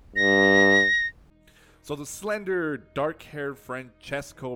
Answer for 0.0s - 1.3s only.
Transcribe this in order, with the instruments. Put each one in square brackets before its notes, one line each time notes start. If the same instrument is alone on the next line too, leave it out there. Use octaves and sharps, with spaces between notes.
[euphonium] G2 [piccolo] A#6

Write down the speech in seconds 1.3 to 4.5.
So the slender, dark-haired Francesco